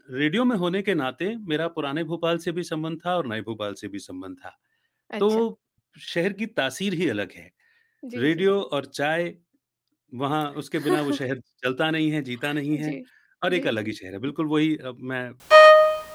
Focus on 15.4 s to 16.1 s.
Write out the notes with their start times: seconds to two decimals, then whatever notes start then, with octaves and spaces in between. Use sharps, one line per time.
15.51 D#5